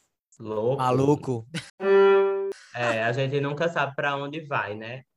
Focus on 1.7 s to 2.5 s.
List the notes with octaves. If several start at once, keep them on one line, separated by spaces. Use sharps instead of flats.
G3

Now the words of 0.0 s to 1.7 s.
louco, Maluco.